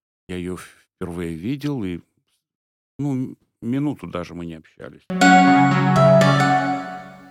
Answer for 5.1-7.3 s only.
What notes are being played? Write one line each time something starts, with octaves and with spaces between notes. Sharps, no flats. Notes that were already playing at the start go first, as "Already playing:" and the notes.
Already playing: F#3
C#4 F#5
C#3
F#3
C#3 E5
C#4 D5
F#5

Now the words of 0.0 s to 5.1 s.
Я ее впервые видел, и ну, минуту даже мы не общались.